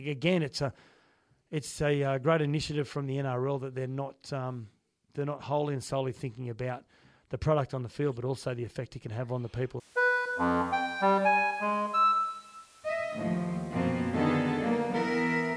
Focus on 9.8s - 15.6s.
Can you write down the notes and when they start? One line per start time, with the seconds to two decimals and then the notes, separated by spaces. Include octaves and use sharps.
9.96 B4
10.38 F2
10.72 G5
11.01 G3
11.25 G#5
11.61 G#3
11.94 E6
12.85 D#5 E5
13.16 D#2 A2 F3
13.73 F#2 B2 F3 A#3 C4
14.14 D3 D#3 B3 D#4 G#4 A4
14.60 F#3 A#3
14.93 E3 B3 A#4 E5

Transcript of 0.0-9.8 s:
Again, it's a it's a uh, great initiative from the NRL that they're not um, they're not wholly and solely thinking about the product on the field, but also the effect it can have on the people